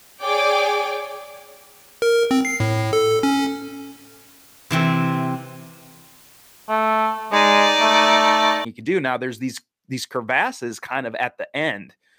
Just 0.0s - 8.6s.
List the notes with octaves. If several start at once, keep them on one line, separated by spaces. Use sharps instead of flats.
G#4 C#5 D5 G5 G#5 D6
A#4
C4
C7
A2
A4
C#4
C3 E3 C4
A3
G#3 D#4 D5
A3